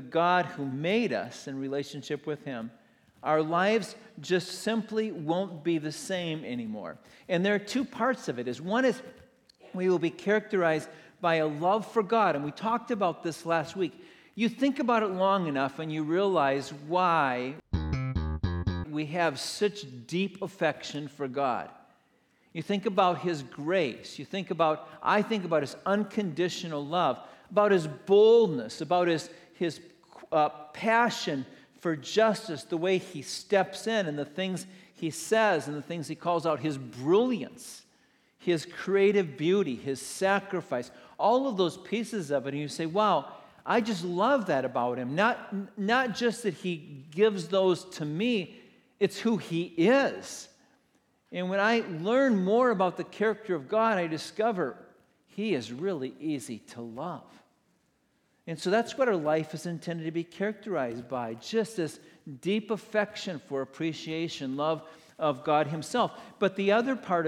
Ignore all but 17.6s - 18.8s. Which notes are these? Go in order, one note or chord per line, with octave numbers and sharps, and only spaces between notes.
D#2
C3
D#2
F2
F2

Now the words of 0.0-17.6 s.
God who made us in relationship with Him, our lives just simply won't be the same anymore. And there are two parts of it. Is one is we will be characterized by a love for God, and we talked about this last week. You think about it long enough and you realize why